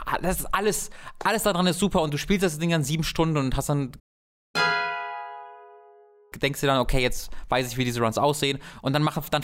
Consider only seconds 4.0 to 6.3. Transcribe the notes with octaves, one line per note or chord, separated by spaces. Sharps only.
G#4 B4 F5 G#5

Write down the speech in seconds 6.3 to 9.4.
denkst dir dann, okay, jetzt weiß ich, wie diese Runs aussehen und dann machen, dann